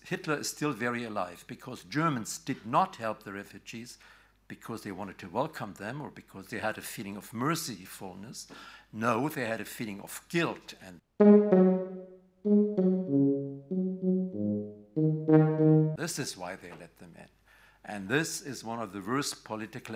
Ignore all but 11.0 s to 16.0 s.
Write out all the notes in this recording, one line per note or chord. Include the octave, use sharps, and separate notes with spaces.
G#3
F#3
G#3
F#3
C#3
F#3
F#3
G#2
D#3
D#3
D#3